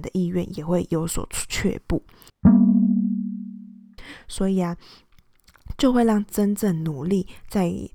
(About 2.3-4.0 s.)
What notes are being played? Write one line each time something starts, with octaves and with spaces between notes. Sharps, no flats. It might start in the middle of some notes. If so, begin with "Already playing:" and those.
G3 A#3 B3